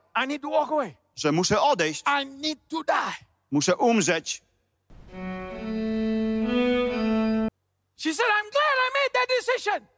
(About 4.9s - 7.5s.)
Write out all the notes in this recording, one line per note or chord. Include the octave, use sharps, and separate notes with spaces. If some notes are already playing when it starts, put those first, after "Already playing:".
F#3
A3
B3
A3